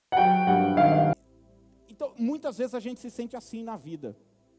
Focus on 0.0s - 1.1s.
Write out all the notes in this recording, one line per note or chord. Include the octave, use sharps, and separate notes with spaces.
F#5
F#3 G5
G2 F#5
D#3 F5
F5